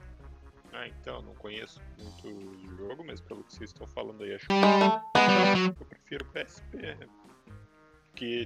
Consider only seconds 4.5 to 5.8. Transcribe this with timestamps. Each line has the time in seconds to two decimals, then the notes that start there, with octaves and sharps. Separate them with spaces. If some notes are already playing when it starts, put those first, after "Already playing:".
Already playing: G3
4.63 G#3
4.81 A3
5.15 G#3 B3
5.28 G3
5.35 F#3
5.42 G3
5.55 F#3